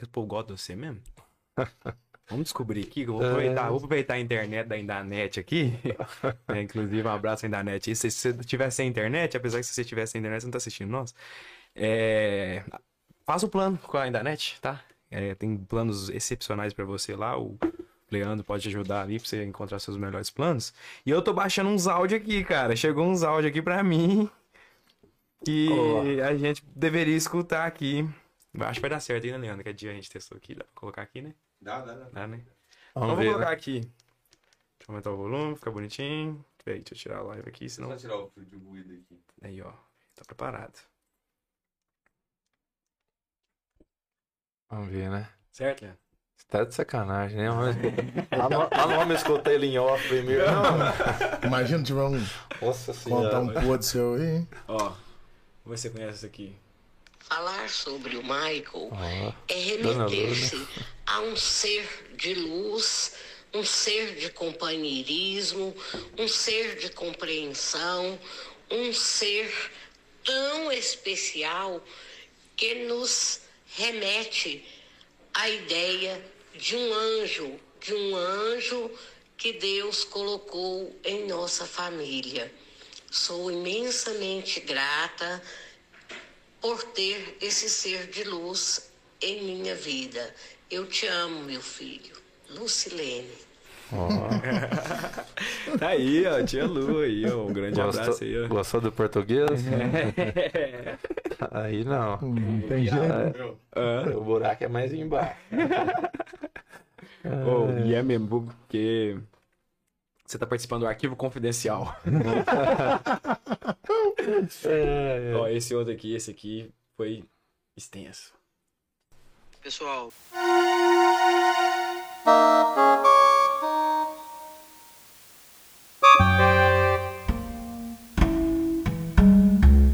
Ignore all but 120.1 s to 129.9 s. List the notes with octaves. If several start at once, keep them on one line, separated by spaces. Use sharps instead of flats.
F4 F#5 A#5
A#3 D#4 E5
C#4 G#4
C#5 C#6 D6
D#4
C#5 D6 D#6
F#2 G5
G4 C5 D5
A#3
C#4 E4
E3
G3 G#3
C#2